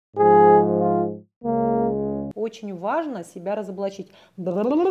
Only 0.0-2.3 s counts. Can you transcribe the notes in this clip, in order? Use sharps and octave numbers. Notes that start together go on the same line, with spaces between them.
G#2 F3 G#3 G#4
F4
C#2 C#3 G#3 A#3